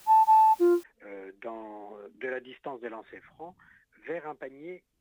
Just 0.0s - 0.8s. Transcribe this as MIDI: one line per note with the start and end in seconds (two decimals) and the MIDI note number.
0.07 0.22 81
0.26 0.52 81
0.59 0.73 65